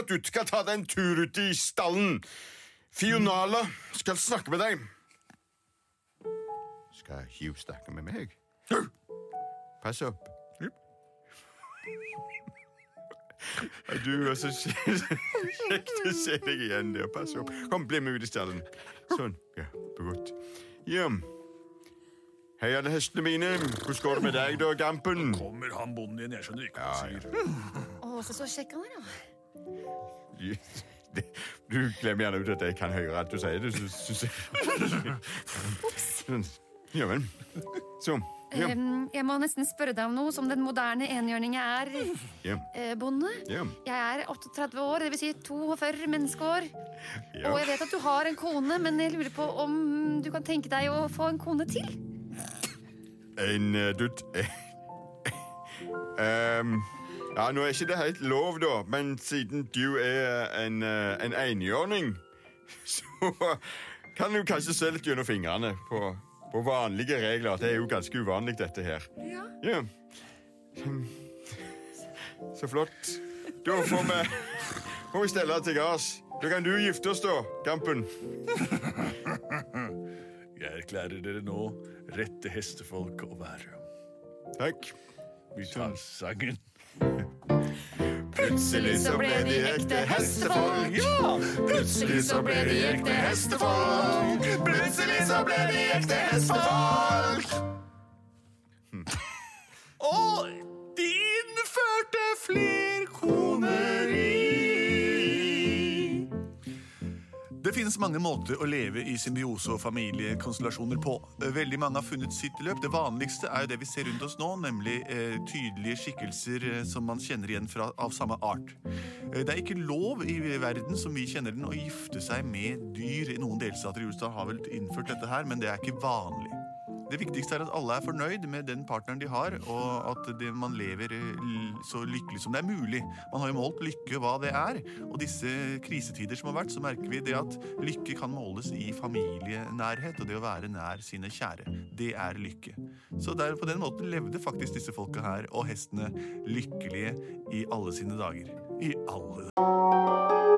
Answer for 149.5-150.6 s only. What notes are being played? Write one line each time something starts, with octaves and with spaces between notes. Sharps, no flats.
F#3
G5
D5
G#4